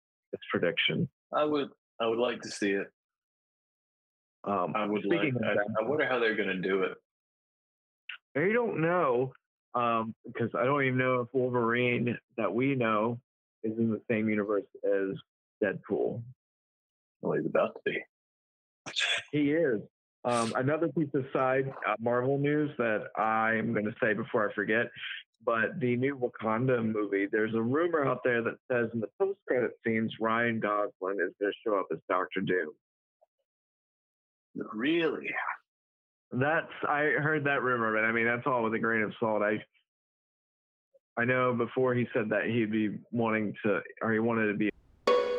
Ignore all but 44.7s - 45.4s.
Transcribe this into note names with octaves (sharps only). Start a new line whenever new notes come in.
B4 C#5